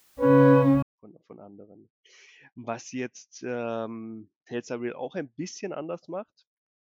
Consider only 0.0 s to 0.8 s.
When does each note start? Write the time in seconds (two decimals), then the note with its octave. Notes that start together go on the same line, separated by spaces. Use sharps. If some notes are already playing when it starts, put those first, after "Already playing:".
0.20 C#3 C#4 B4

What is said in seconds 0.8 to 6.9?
von, von anderen. Was jetzt ähm, Tales of Real auch ein bisschen anders macht